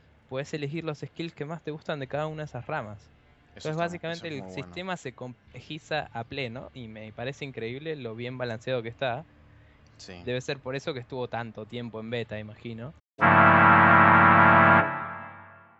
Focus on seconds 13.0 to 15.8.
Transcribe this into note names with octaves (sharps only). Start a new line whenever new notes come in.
G2 C#3 F3 A3 A#3 E4